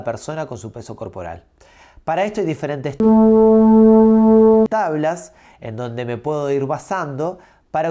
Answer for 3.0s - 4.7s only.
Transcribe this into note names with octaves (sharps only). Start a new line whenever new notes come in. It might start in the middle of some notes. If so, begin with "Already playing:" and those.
Already playing: A3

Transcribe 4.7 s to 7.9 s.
tablas en donde me puedo ir basando para